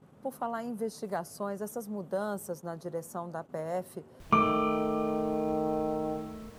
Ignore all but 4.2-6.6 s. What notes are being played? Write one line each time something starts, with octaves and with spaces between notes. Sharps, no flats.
D#3 A3 D6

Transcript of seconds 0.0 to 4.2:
Por falar em investigações, essas mudanças na direção da PF,